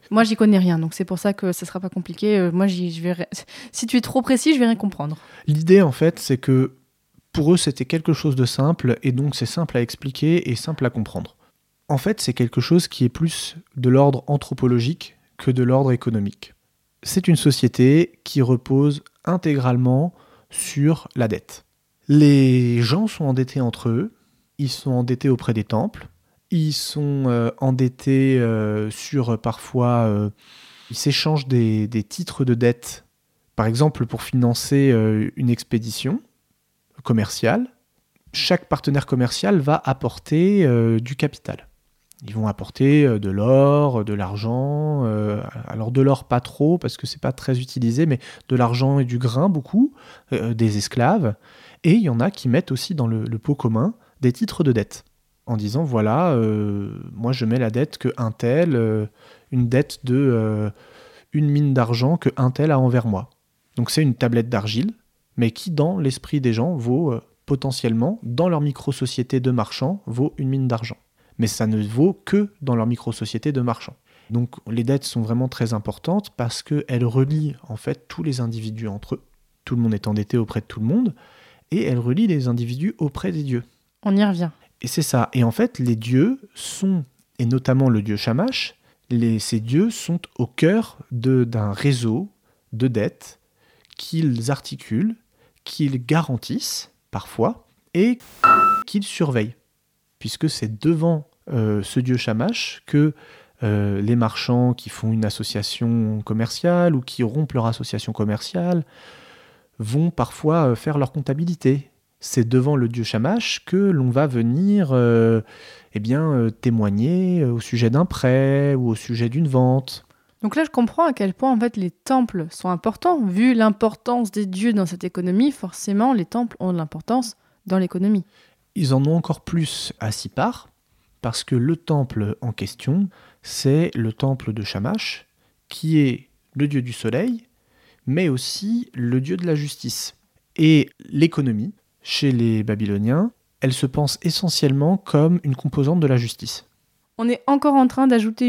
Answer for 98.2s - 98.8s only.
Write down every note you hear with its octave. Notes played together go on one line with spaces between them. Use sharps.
E6